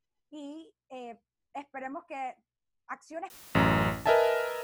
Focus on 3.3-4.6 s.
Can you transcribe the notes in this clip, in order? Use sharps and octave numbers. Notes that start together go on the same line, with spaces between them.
A1 F#2 A#5
A#4 B4 D#5 E5 G#5 A5